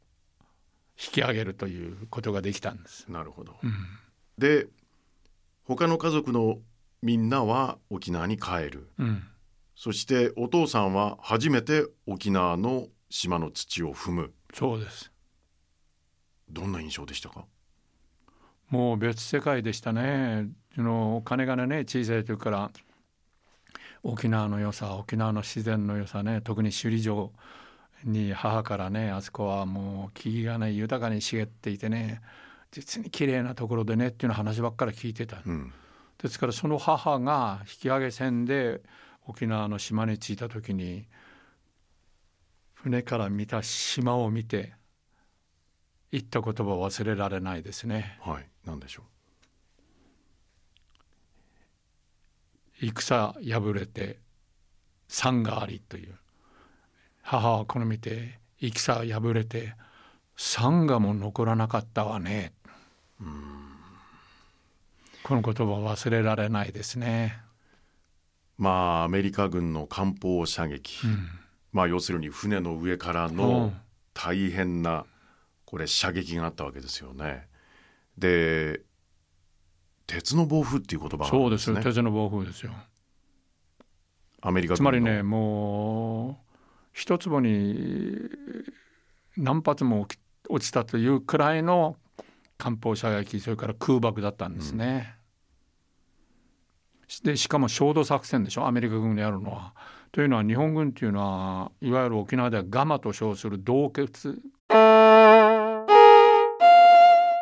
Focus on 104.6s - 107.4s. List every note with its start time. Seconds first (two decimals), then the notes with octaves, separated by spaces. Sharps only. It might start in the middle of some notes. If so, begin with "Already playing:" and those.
104.70 A3
105.88 G#4 A#4
106.61 F5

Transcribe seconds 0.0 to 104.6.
あ引き上げるということができたんです。なるほど、うん、で他の家族のみんなは沖縄に帰る、うん、そしてお父さんは初めて沖縄の島の土を踏む。そうです。どんな印象でしたか？もう別世界でしたね。のお金がね小さい時から沖縄の良さ沖縄の自然の良さね特に首里城に母からねあそこはもう木がね豊かに茂っていてね実に綺麗なところでねっていうの話ばっかり聞いてた、うん、ですからその母が引き上げ船で沖縄の島に着いた時に船から見た島を見て言った言葉を忘れられないですね。はい、何でしょう？戦破れて山がありという母はこの見て戦破れて山がも残らなかったわね。この言葉忘れられないですね。まあアメリカ軍の艦砲射撃、うん、まあ要するに船の上からの大変なこれ射撃があったわけですよね。で鉄の暴風っていう言葉が、ね、そうです鉄の暴風ですよ。アメリカつまりねもう一坪に何発も落ちたというくらいの艦砲射撃それから空爆だったんですね。うん、でしかも焦土作戦でしょアメリカ軍でやるのは。というのは日本軍っていうのはいわゆる沖縄ではガマと称する洞窟